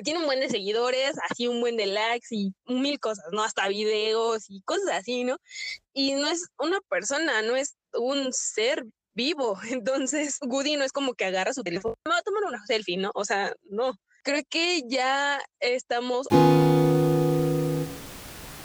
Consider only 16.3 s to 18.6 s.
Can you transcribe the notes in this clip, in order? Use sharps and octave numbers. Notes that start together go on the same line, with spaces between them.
D#3 B3 C#4 F4 G#5